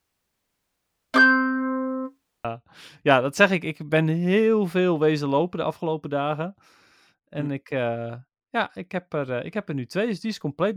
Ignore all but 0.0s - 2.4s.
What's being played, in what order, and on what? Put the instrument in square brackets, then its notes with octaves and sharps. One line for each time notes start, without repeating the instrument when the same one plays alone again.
[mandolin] C4 D6 G6